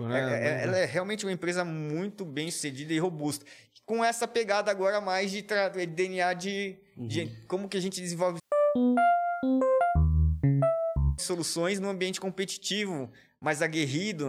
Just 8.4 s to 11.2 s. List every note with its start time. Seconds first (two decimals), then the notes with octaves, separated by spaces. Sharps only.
8.52 D5
8.75 B3
8.97 F5
9.43 C4
9.61 C5
9.81 F5
9.95 D#2
10.43 C#3
10.62 E5
10.96 C#2